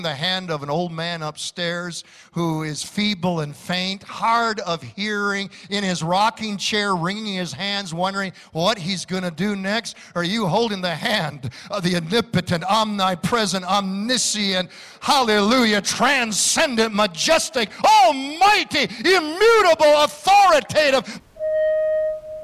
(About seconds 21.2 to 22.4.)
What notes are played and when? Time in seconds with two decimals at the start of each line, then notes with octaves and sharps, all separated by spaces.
21.38 D#5